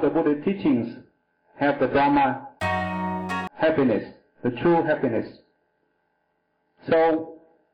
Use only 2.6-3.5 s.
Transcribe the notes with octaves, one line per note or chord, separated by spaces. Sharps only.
F#2 D#4 F#4 A#4
C#4 F#4 A#4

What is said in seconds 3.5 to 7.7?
happiness, the true happiness. So,